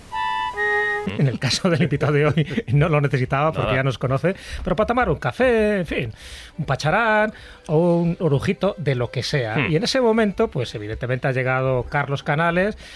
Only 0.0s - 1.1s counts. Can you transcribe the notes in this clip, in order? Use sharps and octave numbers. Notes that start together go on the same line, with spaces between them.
A5 B5
G#4 A#6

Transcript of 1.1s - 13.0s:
En el caso del invitado de hoy no lo necesitaba porque Nada. ya nos conoce, pero para tomar un café, en fin, un pacharán o un orujito de lo que sea. Y en ese momento, pues evidentemente ha llegado Carlos Canales